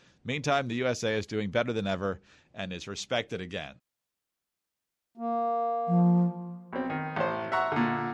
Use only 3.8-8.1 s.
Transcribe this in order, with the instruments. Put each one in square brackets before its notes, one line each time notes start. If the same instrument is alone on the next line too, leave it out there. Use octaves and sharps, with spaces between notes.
[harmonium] A#3
[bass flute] F3
[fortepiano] B1 C4
D#3
A1 C5
E5 F#5 A#5 C#6
A#2 D3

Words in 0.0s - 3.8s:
Meantime, the USA is doing better than ever and is respected again.